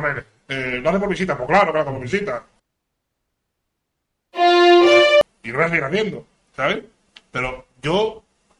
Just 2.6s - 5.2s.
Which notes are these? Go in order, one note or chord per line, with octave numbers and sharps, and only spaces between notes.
F4
D5